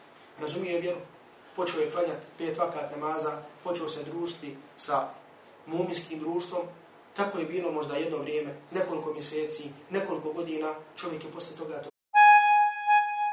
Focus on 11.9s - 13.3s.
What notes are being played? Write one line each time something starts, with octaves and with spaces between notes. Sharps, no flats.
G#5
G#5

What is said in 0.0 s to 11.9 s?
razumije vjeru, počeo je klanjati pet vakat namaza, počeo se družiti sa mumijskim društvom, tako je bilo možda jedno vrijeme, nekoliko mjeseci, nekoliko godina, čovjek je posle toga to